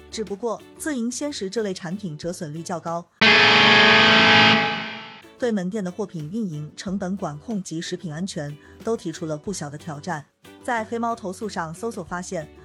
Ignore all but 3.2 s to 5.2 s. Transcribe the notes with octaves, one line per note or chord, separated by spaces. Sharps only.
A3 G#4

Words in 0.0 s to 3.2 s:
只不过，自营鲜食这类产品折损率较高，